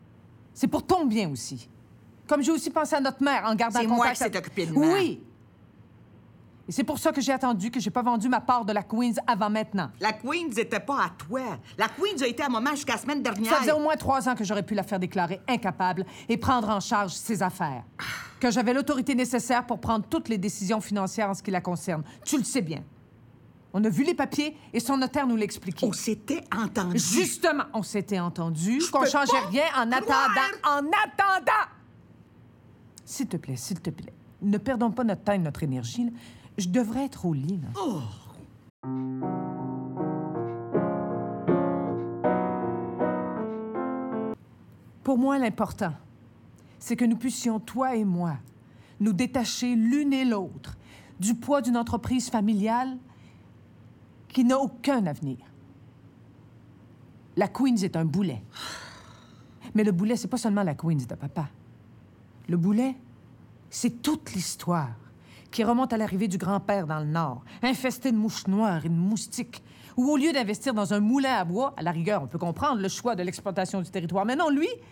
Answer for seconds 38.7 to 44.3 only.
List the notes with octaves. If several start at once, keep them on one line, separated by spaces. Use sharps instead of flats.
C3
D#3 F#3
C3
D#3 F#3
A#2
F3 G#3 C#4
A#2
F3 G#3 C#4
A#2
F#3 B3 D#4 F#4
A#2
F#3 B3 D#4 F#4
A3
C4 F4 A4
A3